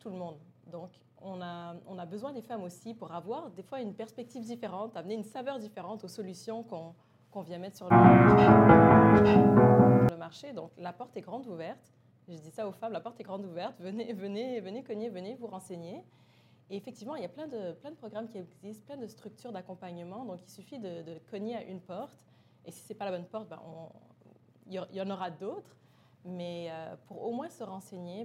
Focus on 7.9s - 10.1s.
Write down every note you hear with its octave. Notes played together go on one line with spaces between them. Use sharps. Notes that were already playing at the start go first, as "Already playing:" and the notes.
Already playing: C2 A#2 F#3
C2
G#3
A2
E3
A2
G#3
C2
B2
C2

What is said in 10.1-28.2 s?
le marché. Donc la porte est grande ouverte. Je dis ça aux femmes, la porte est grande ouverte. Venez, venez, venez cogner, venez vous renseigner. Et effectivement, il y a plein de, plein de programmes qui existent, plein de structures d'accompagnement. Donc il suffit de, cogner à une porte. Et si ce n'est pas la bonne porte, ben il y en aura d'autres. mais euh, pour au moins se renseigner.